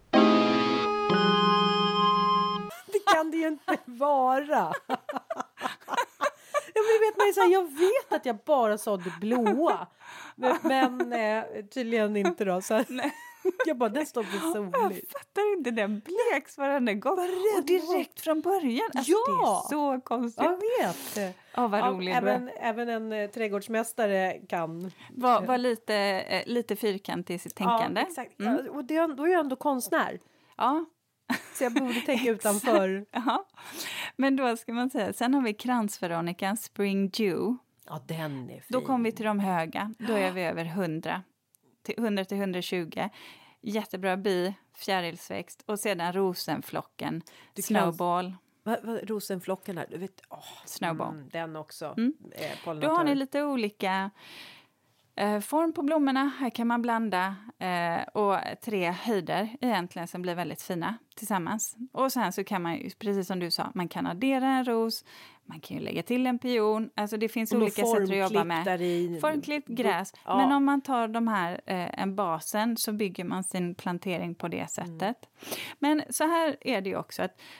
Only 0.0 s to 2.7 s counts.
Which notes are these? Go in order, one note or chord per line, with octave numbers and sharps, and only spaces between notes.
A3 C4 D#4 E4 G4 G#4 B4 D#5
F3 G3 C6 F#6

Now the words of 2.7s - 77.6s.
det, kan det ju inte vara. Ja, men du vet, man är så här, jag vet att jag bara sa det blåa. Men, men eh, tydligen inte då. Så Jag bara, den står på soligt. Jag fattar inte, den bleks varenda gång. Varenda och direkt från början. Alltså, ja! Det är så konstigt. Jag vet. Oh, vad rolig ja, även, även en eh, trädgårdsmästare kan... ...vara eh, var lite, eh, lite fyrkantig i sitt tänkande. Ja, exakt. Mm. Ja, och det, då är jag ändå konstnär. Ja. Så jag borde tänka utanför. Ja. Men då ska man säga, sen har vi kransveronikan, Spring Dew. Ja, den är fin. Då kommer vi till de höga, då är vi över hundra. 100 till 120, jättebra bi, fjärilsväxt och sedan rosenflocken, du snowball. Va, rosenflocken, här, du vet, oh, snowball. Mm, den också. Mm. Eh, Då har ni lite olika form på blommorna. Här kan man blanda eh, och tre höjder egentligen som blir väldigt fina tillsammans. Och sen så kan man ju, precis som du sa, man kan addera en ros, man kan ju lägga till en pion. Alltså det finns olika sätt att jobba med. i- Formklippt gräs. Ja. Men om man tar de här, eh, en basen så bygger man sin plantering på det sättet. Men så här är det ju också att